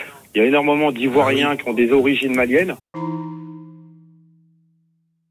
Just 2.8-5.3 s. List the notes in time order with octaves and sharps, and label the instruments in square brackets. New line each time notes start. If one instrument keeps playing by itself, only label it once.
[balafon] E3 D#4 E4 A#5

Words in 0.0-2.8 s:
il y a énormément d'Ivoiriens qui ont des origines maliennes.